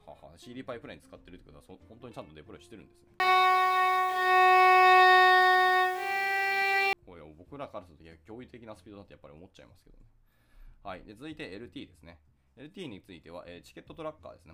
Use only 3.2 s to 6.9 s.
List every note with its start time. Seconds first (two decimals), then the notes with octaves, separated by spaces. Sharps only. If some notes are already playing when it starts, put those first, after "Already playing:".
Already playing: F#4
4.13 F#4
5.98 G4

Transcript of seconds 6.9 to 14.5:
これ僕らからするといや驚異的なスピードだってやっぱり思っちゃいますけどね。はい。で続いて LT ですね。LT については、え、チケットトラッカーですね。